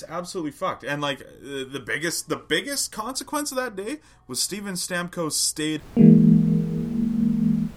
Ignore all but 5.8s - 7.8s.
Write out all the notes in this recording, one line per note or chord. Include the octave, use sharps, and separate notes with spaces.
E3 G#3 A#3